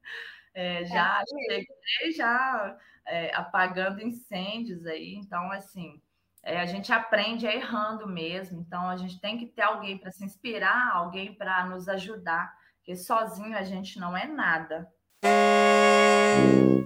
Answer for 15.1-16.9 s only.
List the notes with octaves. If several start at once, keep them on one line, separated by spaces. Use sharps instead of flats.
G#3 C#5 F5
C2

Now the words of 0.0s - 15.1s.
É, já é, cheguei já é, apagando incêndios aí, então assim é, a gente aprende errando mesmo, então a gente tem que ter alguém para se inspirar, alguém para nos ajudar, porque sozinho a gente não é nada,